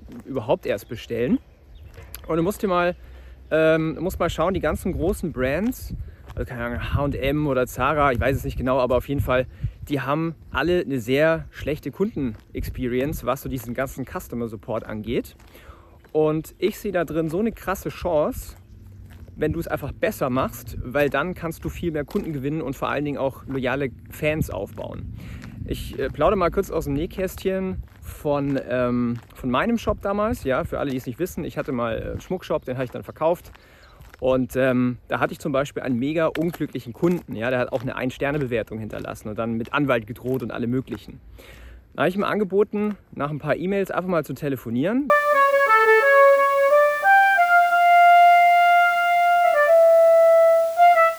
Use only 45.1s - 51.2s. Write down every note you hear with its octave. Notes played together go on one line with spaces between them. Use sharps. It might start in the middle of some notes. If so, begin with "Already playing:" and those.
Already playing: D5
C#5
C#5
A4
A4
C#5
C#5
D5
G5
F5
F5
E5
D5
E5
F5
E5